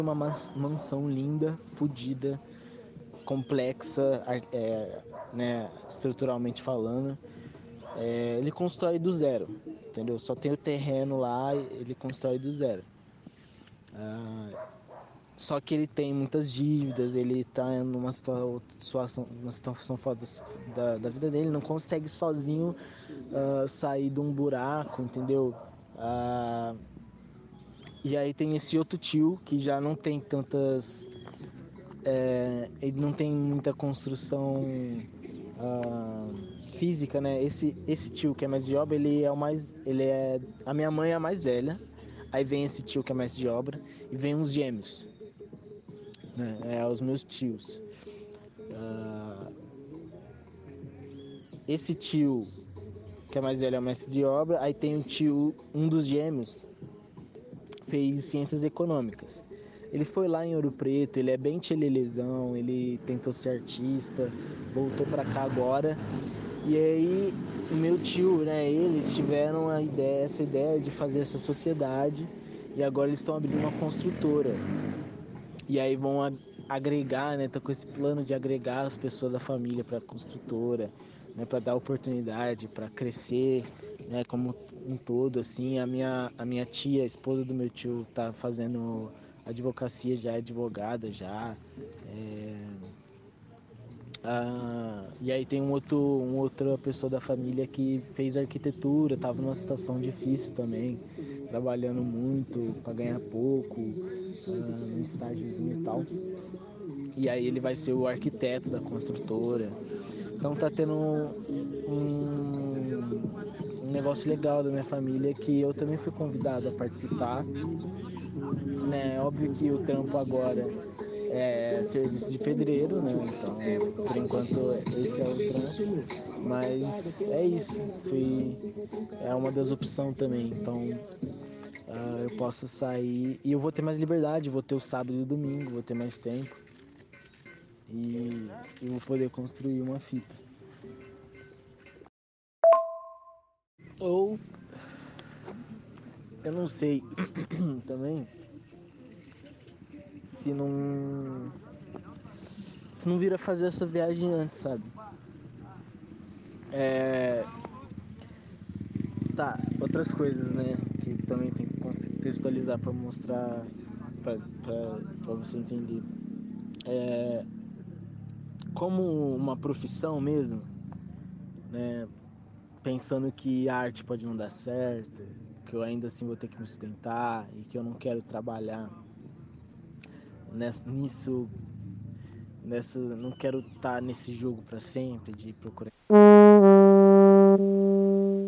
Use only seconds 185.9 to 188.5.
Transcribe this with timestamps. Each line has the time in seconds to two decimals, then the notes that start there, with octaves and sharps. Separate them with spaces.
186.12 G#3
186.61 G3
187.59 G3